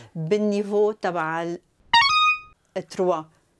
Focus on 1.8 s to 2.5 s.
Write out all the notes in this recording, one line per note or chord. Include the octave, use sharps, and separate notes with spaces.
A#5
C#6
D#6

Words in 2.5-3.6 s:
التروا.